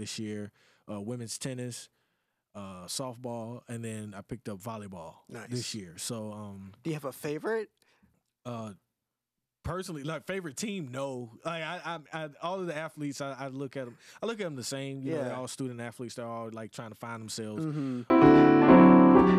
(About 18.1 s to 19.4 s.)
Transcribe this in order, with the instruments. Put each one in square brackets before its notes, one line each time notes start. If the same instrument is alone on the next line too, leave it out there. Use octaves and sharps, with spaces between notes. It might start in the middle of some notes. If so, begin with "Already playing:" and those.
Already playing: [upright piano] C4 E4 F#4 G4
[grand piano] D3 [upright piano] F#4
[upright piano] D4
[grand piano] F#3 C4 [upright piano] E4
[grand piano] F#3 [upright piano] G4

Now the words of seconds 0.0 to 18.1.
this year. Uh, women's tennis, uh, softball, and then I picked up volleyball Nice. this year. So um, Do you have a favorite? Personally, like favorite team, no. Like I, I, I all of the athletes, I, I look at them. I look at them the same. You know, Yeah. they're all student athletes. They're all like trying to find themselves Mm-hmm.